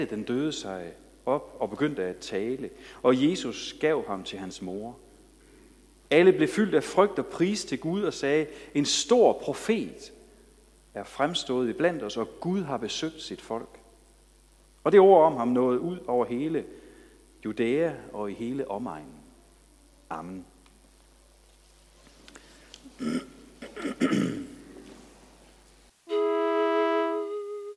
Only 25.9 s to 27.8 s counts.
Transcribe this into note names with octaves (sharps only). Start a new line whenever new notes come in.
E4 G#4